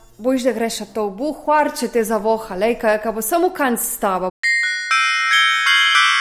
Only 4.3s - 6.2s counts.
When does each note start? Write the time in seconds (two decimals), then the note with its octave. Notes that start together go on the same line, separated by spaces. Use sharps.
4.43 A#6 C7
4.63 F#6
4.91 E6 G6 D7 D#7
5.31 G#6 C#7 G7
5.66 C#6 F6 G6 C7 F#7
5.95 D6 E6 F#6 G6 B6 D7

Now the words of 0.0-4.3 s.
boš da greš to, bo hvarče te za voha, lejka, ka bo samo kanc stava,